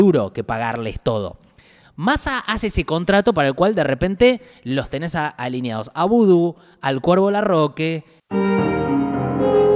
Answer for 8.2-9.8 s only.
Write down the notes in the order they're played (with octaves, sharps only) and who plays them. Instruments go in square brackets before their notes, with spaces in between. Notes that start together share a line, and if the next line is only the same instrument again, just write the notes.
[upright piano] G3 [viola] A#4
[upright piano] D#2
C#3
F1
[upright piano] C4 [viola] G#4